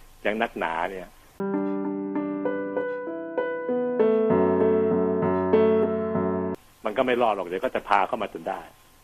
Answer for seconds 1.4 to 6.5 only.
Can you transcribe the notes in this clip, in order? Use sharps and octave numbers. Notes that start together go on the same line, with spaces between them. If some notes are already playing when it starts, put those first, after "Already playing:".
Already playing: G3
D4
D4
D4
B4
B4
E4
B4
B3
A3
F#2
A3
F#2
F#2
A3
A3
F#2